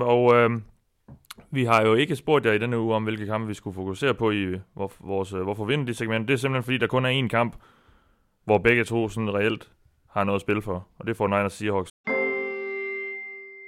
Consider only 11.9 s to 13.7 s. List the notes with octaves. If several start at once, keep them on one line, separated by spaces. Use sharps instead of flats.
A3 C4 G4 C7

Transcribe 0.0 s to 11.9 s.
Og øh, vi har jo ikke spurgt jer i denne uge om, hvilke kampe vi skulle fokusere på i hvor, vores øh, Hvorfor vinde de segment. Det er simpelthen fordi, der kun er én kamp, hvor begge to sådan reelt har noget at spille for. Og det får Niners Seahawks.